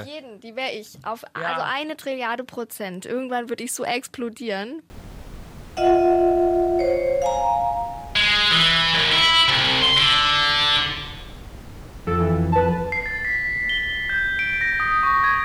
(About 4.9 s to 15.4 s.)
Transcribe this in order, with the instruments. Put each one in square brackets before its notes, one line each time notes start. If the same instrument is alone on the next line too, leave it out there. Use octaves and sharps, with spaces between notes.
[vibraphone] F4 D#5 E5 F#5
C5 C#5
F5 G#5 A#5
[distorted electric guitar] G#3
E3
D#2
E4
C2
C6
D3
[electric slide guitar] F2 [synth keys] A4
[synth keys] E3
B4 A5
[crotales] C7
A6
B6
G7
G6
D7
A#6
D#6
C#6
G#6